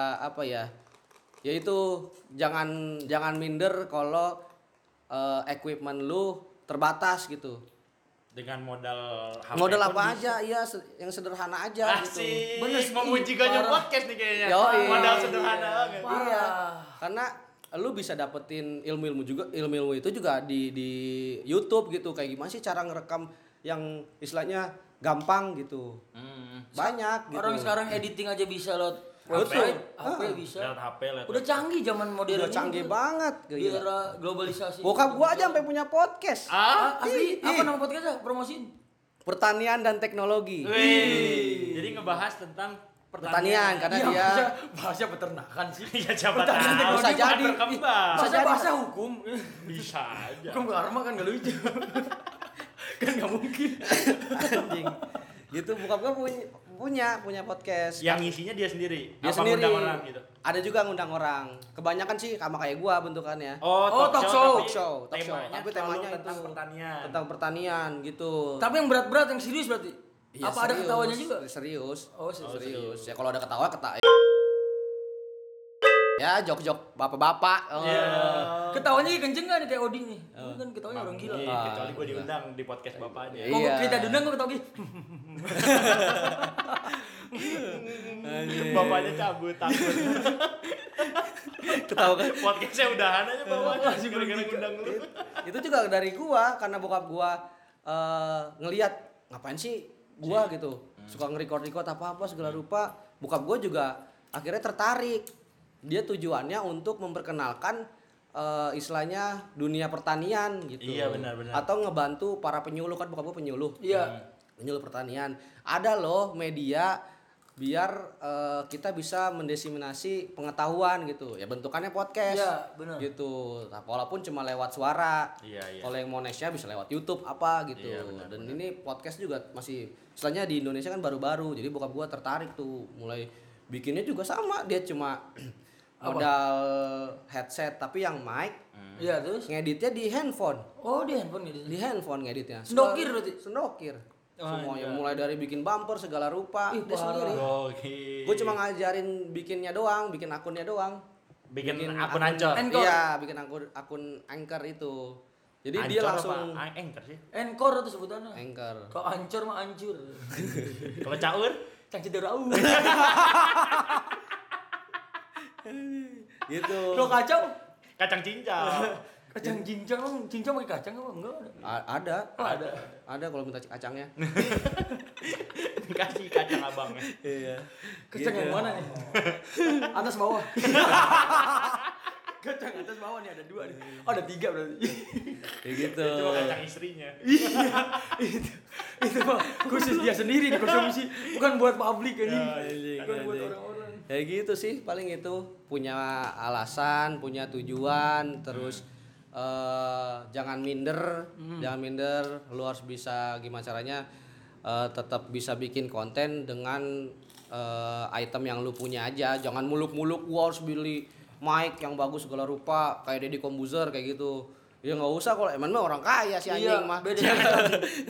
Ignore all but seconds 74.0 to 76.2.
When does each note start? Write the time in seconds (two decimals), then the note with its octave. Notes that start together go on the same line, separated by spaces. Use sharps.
74.03 A#4 C5 C6
75.82 A4 C5 C#5 D#6 B6 E7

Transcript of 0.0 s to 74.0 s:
apa ya? Yaitu jangan jangan minder kalau eh, equipment lu terbatas gitu. dengan modal HP Modal apa bisa. aja? Iya se- yang sederhana aja gitu. Asik. Bener Bener memuji parah. podcast nih kayaknya. Yoi. Modal sederhana. Parah. Iya. Karena lu bisa dapetin ilmu-ilmu juga ilmu-ilmu itu juga di di YouTube gitu. Kayak gimana sih cara ngerekam yang istilahnya gampang gitu. Hmm. Banyak gitu. Orang sekarang editing aja bisa lo Website, HP bisa. Lewat HP, lewat Udah canggih zaman modern. Udah ini. canggih banget. Di Gila. era globalisasi. Bokap gua aja sampai punya podcast. Ah, asli. Ih, Apa nama podcastnya? Promosiin. Pertanian dan teknologi. Wih. Jadi ngebahas tentang Pertanian karena Iya, dia bahasa, bahasa peternakan sih. Iya siapa Pertanian tahu. bisa Bisa jadi. berkembang. Bisa jadi. bahasa hukum? Bisa aja. Hukum karma kan gak lucu. kan gak mungkin. anjing. Gitu bokap gua punya punya punya podcast. Yang isinya dia sendiri. Dia Apa sendiri. ngundang orang gitu. Ada juga ngundang orang. Kebanyakan sih sama kayak gua bentukannya. Oh, talk show. tapi Talk show, talk show. temanya Tapi selalu temanya tentang itu pertanian. Tentang pertanian gitu. Tapi yang berat-berat yang serius berarti. Iya, Apa ada serius. ketawanya juga? Serius. Oh, serius. serius. Ya kalau ada ketawa ketawa